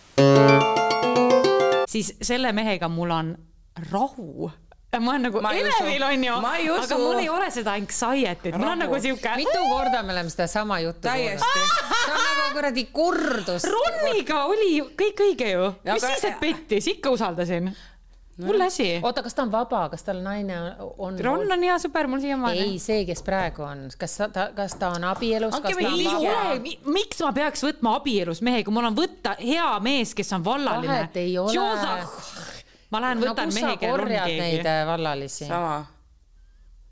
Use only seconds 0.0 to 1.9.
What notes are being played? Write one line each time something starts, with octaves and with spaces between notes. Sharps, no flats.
C#3
A3
D6
F5
F5
C#6
B3
B3
C5
G4
F5
A5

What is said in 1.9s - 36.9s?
siis selle mehega mul on rahu ma olen nagu elevil, onju, aga mul ei ole seda anxiety't, mul on nagu sihuke. mitu korda me oleme sedasama juttu kuulnud. see on nagu kuradi kurdus. Ronniga oli kõik õige ju, mis siis, et pettis, ikka usaldasin no.. hull asi. oota, kas ta on vaba, kas tal naine on? Ron on hea sõber mul siiamaani. ei, see, kes praegu on, kas ta, kas ta on abielus? miks ma peaks võtma abielus mehe, kui mul on võtta hea mees, kes on vallaline? vahet ei ole ma lähen võtan no, mehe, kellel on keegi. neid äh, vallalisi? sama